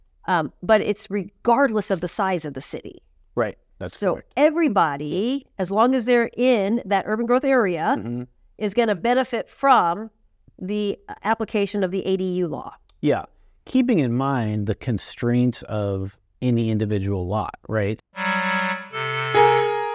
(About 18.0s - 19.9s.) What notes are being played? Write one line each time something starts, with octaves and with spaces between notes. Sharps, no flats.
F#3 G3
C3 A4
G#4 A#4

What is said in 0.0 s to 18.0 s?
Um, but it's regardless of the size of the city. Right. That's So correct. everybody, as long as they're in that urban growth area, Mm-hmm. is going to benefit from the uh, application of the ADU law. Yeah. Keeping in mind the constraints of any individual lot, right?